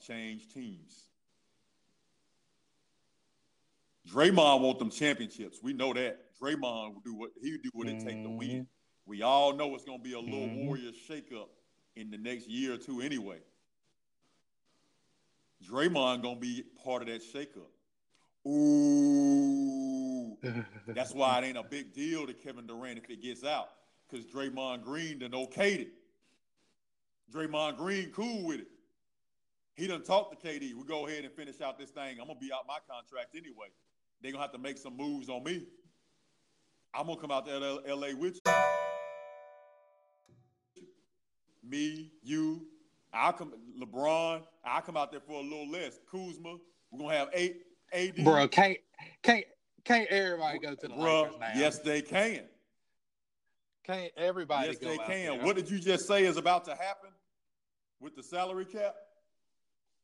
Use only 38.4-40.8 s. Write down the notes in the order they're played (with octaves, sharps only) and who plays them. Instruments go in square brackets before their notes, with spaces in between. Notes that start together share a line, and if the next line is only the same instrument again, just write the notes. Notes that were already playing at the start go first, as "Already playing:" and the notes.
[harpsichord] B4 D5 E5 F#5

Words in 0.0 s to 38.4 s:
to change teams. Draymond want them championships. We know that. Draymond will do what he do what it mm-hmm. take to win. Mm-hmm. We all know it's gonna be a little mm-hmm. Warrior shakeup in the next year or two anyway. Draymond gonna be part of that shakeup. Ooh, that's why it ain't a big deal to Kevin Durant if it gets out, because Draymond Green done okayed it. Draymond Green cool with it. He done talked to KD. We go ahead and finish out this thing. I'm gonna be out my contract anyway. They gonna have to make some moves on me. I'm gonna come out to LA with